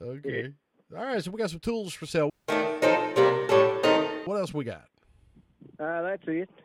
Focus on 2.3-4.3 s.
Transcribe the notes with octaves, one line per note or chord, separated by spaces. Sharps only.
D#3 A3 D4
F3 C4 D#4 A4
C3 G3 A#3 D4
A2 G3 D4 A4
D#3 A3 C4 D#4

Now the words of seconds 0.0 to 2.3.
Okay. All right, so we got some tools for sale.